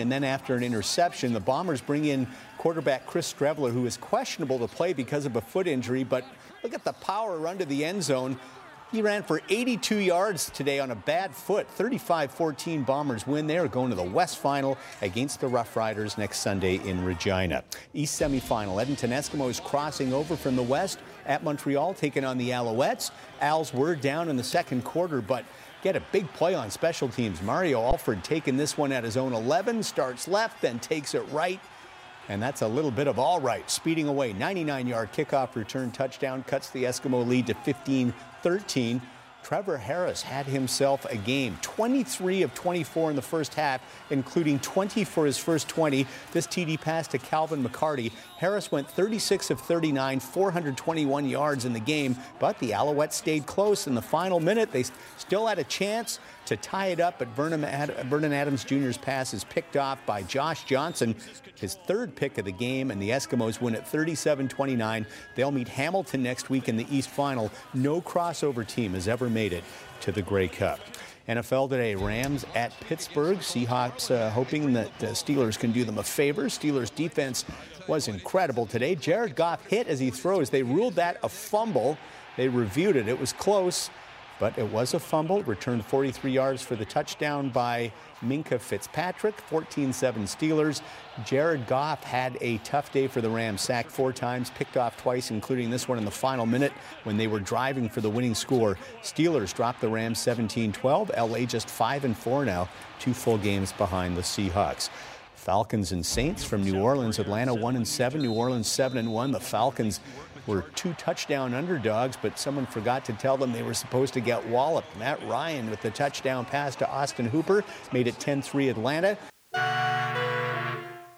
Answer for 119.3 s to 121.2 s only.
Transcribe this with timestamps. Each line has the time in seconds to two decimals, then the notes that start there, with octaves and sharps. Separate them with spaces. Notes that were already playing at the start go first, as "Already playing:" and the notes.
119.54 B2 D3 A#3 F#5
120.15 B4
120.53 F4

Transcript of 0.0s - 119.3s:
And then after an interception, the Bombers bring in quarterback Chris Streveler, who is questionable to play because of a foot injury. But look at the power run to the end zone. He ran for 82 yards today on a bad foot. 35 14 Bombers win. They are going to the West Final against the Rough Riders next Sunday in Regina. East semifinal. Edmonton Eskimos crossing over from the West at Montreal, taking on the Alouettes. Als were down in the second quarter, but get a big play on special teams. Mario Alford taking this one at his own 11, starts left, then takes it right. And that's a little bit of all right. Speeding away, 99 yard kickoff return touchdown cuts the Eskimo lead to 15 13. Trevor Harris had himself a game 23 of 24 in the first half, including 20 for his first 20. This TD pass to Calvin McCarty. Harris went 36 of 39, 421 yards in the game, but the Alouettes stayed close in the final minute. They still had a chance to tie it up, but Vernon, Ad- Vernon Adams Jr.'s pass is picked off by Josh Johnson, his third pick of the game, and the Eskimos win at 37 29. They'll meet Hamilton next week in the East Final. No crossover team has ever made it to the Grey Cup. NFL today, Rams at Pittsburgh. Seahawks uh, hoping that the Steelers can do them a favor. Steelers defense was incredible today. Jared Goff hit as he throws. They ruled that a fumble. They reviewed it. It was close. But it was a fumble, returned 43 yards for the touchdown by Minkah Fitzpatrick, 14 7 Steelers. Jared Goff had a tough day for the Rams, sacked four times, picked off twice, including this one in the final minute when they were driving for the winning score. Steelers dropped the Rams 17 12. LA just 5 and 4 now, two full games behind the Seahawks. Falcons and Saints from New Orleans. Atlanta 1 and 7, New Orleans 7 and 1. The Falcons were two touchdown underdogs, but someone forgot to tell them they were supposed to get walloped. Matt Ryan with the touchdown pass to Austin Hooper made it 10 3 Atlanta.